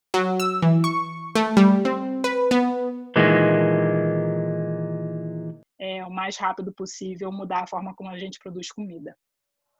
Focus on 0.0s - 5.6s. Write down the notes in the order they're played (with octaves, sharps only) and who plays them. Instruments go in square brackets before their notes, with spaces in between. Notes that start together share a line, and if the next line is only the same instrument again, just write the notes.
[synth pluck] F#3
E6
E3
C#6
A3
G3
C4
B4
B3
[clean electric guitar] A#2 D#3 E3 G#3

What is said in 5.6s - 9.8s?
é, o mais rápido possível, mudar a forma como a gente produz comida.